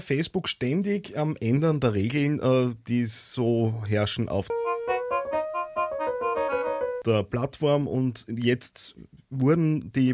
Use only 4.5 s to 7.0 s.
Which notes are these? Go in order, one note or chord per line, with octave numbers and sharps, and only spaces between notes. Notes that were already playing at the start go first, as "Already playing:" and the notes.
Already playing: A#4
F4
F#4 B4
F4 C#5
C#5
D#4 D#5
F4
F4 D#5
C#5
D#4
B4
F4 A#4
D#4 C#5
C#4 B4
D#4 C#5
B4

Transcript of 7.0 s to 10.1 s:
der Plattform und jetzt wurden die